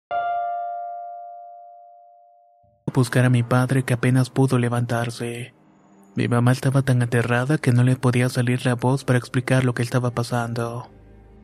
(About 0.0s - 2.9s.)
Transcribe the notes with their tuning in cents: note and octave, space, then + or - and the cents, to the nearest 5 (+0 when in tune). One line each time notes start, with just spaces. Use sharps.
D5 +10 F5 +0